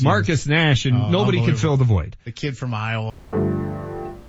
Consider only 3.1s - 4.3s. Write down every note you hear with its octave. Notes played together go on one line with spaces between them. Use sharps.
G2 D3 F3 G3 A3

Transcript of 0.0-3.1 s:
Marcus Nash, and Oh, nobody could fill the void. The kid from Iowa.